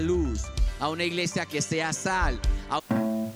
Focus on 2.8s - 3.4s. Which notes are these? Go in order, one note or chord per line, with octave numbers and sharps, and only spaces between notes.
A2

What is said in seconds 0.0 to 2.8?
luz, a una iglesia que sea sal, a